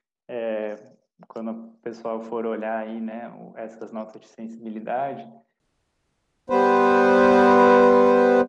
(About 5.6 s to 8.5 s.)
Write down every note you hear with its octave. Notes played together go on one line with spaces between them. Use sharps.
G3 B3 B4 C5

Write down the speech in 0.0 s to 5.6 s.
é, quando o pessoal for olhar aí, né, essas notas de sensibilidade,